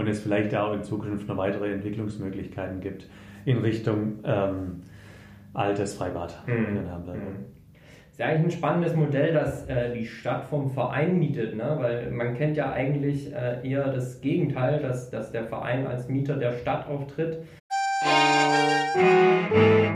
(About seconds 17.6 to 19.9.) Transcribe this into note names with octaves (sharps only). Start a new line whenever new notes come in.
G5
D3 D#4 F4
A#4
E3 F3 G#3 F#4
D#2 G#2 E3 A4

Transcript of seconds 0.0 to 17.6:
und es vielleicht auch in Zukunft noch weitere Entwicklungsmöglichkeiten gibt in Richtung ähm, altes Freibad mhm. in Hamburg. Mhm ist ja eigentlich ein spannendes Modell, dass äh, die Stadt vom Verein mietet, ne? weil man kennt ja eigentlich äh, eher das Gegenteil, dass, dass der Verein als Mieter der Stadt auftritt.